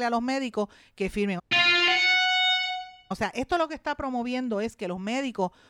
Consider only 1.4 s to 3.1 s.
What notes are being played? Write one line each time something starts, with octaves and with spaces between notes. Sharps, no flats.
F4
F#5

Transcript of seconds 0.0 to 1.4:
a los médicos que firmen.